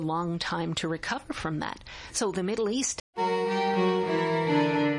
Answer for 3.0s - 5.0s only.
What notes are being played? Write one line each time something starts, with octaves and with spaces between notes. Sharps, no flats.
F#3 F#4 A#4
G3 G4
F#3 F#4
E3 E4
D3 D4